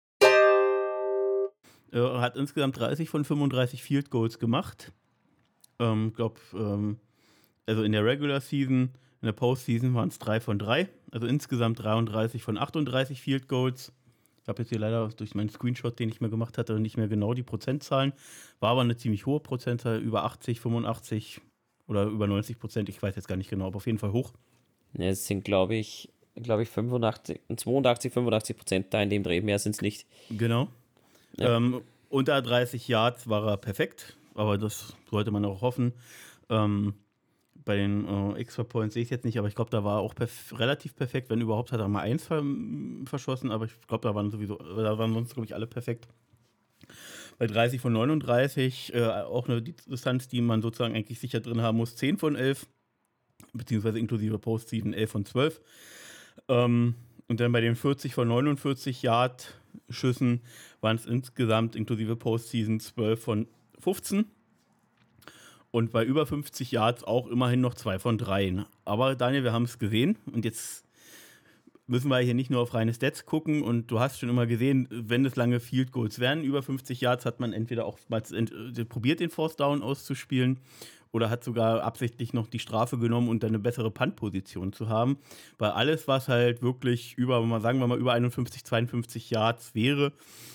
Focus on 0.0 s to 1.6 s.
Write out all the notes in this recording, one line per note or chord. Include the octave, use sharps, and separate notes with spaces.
G4 C5 D#5 A5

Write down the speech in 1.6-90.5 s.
äh, hat insgesamt 30 von 35 Field Goals gemacht. Ich ähm, glaube, ähm, also in der Regular Season, in der Postseason waren es 3 von 3. Also insgesamt 33 von 38 Field Goals. Ich habe jetzt hier leider durch meinen Screenshot, den ich mir gemacht hatte, nicht mehr genau die Prozentzahlen. War aber eine ziemlich hohe Prozentzahl, über 80, 85 oder über 90 Prozent. Ich weiß jetzt gar nicht genau, aber auf jeden Fall hoch. Ja, es sind, glaube ich, glaube ich, 85, 82, 85 Prozent da in dem Dreh. Mehr sind es nicht. Genau. Ja. Ähm, unter 30 Yards war er perfekt, aber das sollte man auch hoffen. Ähm, bei den äh, Extra Points sehe ich jetzt nicht, aber ich glaube, da war auch perf relativ perfekt. Wenn überhaupt, hat er mal eins ver verschossen, aber ich glaube, da waren sowieso, da waren sonst, glaube ich, alle perfekt. Bei 30 von 39, äh, auch eine Distanz, die man sozusagen eigentlich sicher drin haben muss, 10 von 11, beziehungsweise inklusive Postseason 11 von 12. Ähm, und dann bei den 40 von 49 Yard Schüssen waren es insgesamt inklusive Postseason 12 von 15. Und bei über 50 Yards auch immerhin noch zwei von drei. Ne? Aber Daniel, wir haben es gesehen und jetzt müssen wir hier nicht nur auf reine Stats gucken und du hast schon immer gesehen, wenn es lange Field Goals werden, über 50 Yards, hat man entweder auch mal äh, probiert, den Force Down auszuspielen oder hat sogar absichtlich noch die Strafe genommen und dann eine bessere Punt-Position zu haben. Weil alles, was halt wirklich über, sagen wir mal, über 51, 52 Yards wäre,